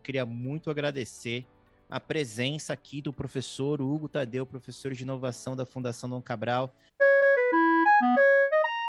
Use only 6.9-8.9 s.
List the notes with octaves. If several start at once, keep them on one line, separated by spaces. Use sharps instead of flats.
C#5
C#5
B4
E4
G#5
B3
C#5
D#5
A#5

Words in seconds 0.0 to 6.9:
Queria muito agradecer a presença aqui do professor Hugo Tadeu, professor de inovação da Fundação Dom Cabral.